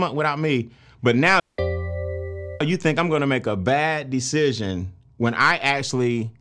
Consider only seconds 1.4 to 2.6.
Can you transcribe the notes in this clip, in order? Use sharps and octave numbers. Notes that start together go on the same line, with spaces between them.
F2 G4 C5 D5 B6